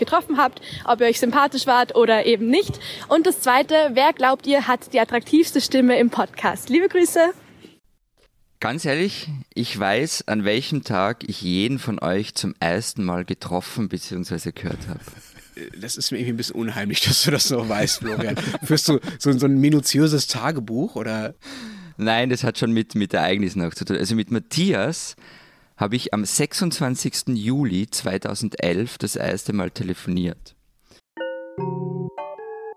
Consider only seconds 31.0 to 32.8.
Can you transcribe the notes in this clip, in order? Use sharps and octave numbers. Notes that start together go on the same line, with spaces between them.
E4 C5
C#3 F3 F#4 G4 A#5
D5 F#5 A5 C#6
A4 G#5